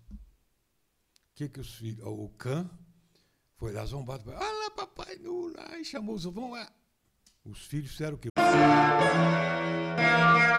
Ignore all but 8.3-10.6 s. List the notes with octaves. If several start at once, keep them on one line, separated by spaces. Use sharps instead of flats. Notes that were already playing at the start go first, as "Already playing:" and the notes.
A2 F4
A#2 D3
E2 C#5
E3 A#3
A#3